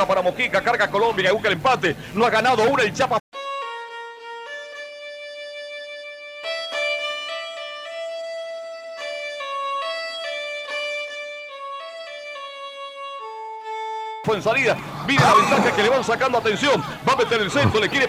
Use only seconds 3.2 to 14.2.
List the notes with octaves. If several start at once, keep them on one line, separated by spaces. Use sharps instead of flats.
C#5
A#4
A#4
A#4
D5
D5
E5
D5
D5
E5
D5
E5
D5
C#5
E5
D5
D5
D5
C#5
E5
D5
C#5
A4
A4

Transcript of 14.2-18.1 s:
fue en salida. Mira la ventaja que le van sacando atención. Va a meter el centro, le quiere